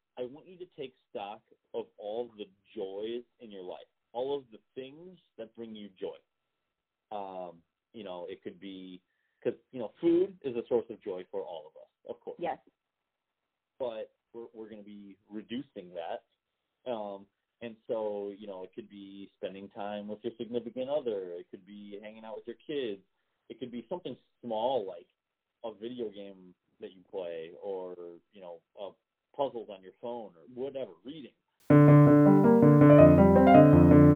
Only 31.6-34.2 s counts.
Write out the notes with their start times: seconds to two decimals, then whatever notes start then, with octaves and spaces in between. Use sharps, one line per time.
31.70 D3
31.88 D3
32.07 D3
32.26 G3
32.44 A#3
32.62 D3
32.81 D3
32.90 D5
32.98 F2 D#5
33.18 G3
33.36 C4
33.47 F5
33.54 D3 D#5
33.73 F2
33.91 D3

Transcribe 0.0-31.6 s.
I want you to take stock of all the joys in your life, all of the things that bring you joy. Um, you know, it could be because you know food is a source of joy for all of us, of course Yes. but we're, we're going to be reducing that. Um, and so, you know, it could be spending time with your significant other. It could be hanging out with your kids. It could be something small like a video game that you play or, you know, uh, puzzles on your phone or whatever, reading.